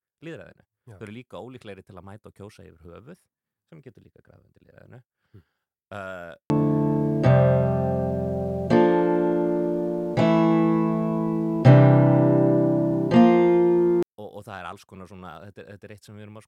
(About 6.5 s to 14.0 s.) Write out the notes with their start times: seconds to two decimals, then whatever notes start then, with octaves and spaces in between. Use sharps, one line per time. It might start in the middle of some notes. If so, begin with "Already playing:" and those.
Already playing: F2 D3 A3 E4 A4
7.23 F2 C3 G3
8.70 F3 A#3 D4 A4
10.17 E3 A3 E4
11.65 C3 E3 G3 D4
13.11 F3 A#3 F4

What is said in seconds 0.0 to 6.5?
líðræðinu. Já. Þau eru líka ólíklegri til að mæta og kjósa yfir höfuð sem getur líka grafið undan líðræðinu. Mm. Uh,